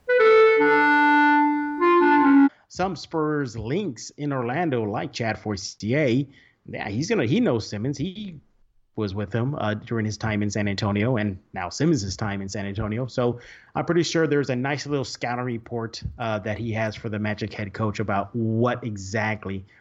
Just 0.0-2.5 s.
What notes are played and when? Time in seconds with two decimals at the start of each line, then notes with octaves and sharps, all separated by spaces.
0.09 B4
0.20 A4
0.59 D4
1.80 F4
2.01 D4
2.20 C#4